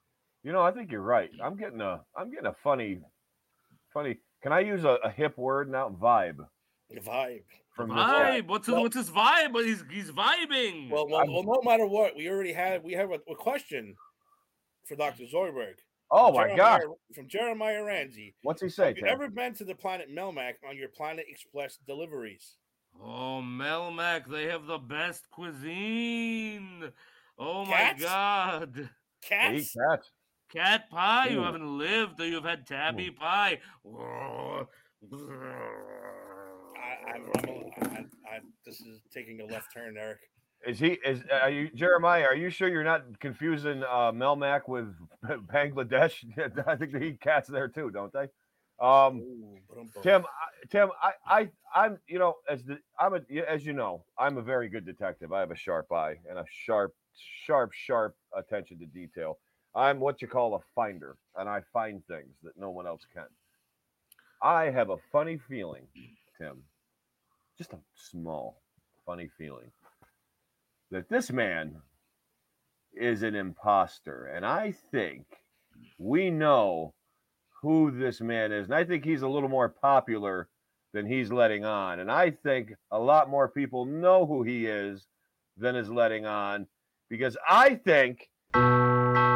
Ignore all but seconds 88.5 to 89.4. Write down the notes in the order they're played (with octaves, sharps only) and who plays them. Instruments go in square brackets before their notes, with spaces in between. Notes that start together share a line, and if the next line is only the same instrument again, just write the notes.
[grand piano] B2 [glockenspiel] A5 C#6 E6 G6 B6
[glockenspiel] A5 C#6 E6 G6 B6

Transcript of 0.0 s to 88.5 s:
You know, I think you're right. I'm getting a I'm getting a funny, funny. Can I use a, a hip word now? Vibe Vibe. from this Vibe. What's his, Well- what's his vibe? But he's he's vibing. Well, well, well, no matter what, we already had we have a, a question for Dr. Zoidberg. Oh my Jeremiah- gosh! From Jeremiah Ramsey. What's he say? Have you Tim? ever been to the planet Melmac on your Planet Express deliveries? oh, Melmac, they have the best cuisine. Oh Cats? my god. They eat Cats? cats. Cat pie, you haven't lived, or you've had tabby pie. I, I, I, this is taking a left turn, Eric. Is he? Is are you Jeremiah? Are you sure you're not confusing uh, Melmac with Bangladesh? I think they eat cats there too, don't they? Um, Ooh. Tim, I- Tim, I, I, I'm, you know, as the, I'm a, as you know, I'm a very good detective. I have a sharp eye and a sharp, sharp, sharp attention to detail. I'm what you call a finder, and I find things that no one else can. I have a funny feeling, Tim, just a small, funny feeling that this man is an imposter, and I think we know who this man is. And I think he's a little more popular than he's letting on. And I think a lot more people know who he is than is letting on because I think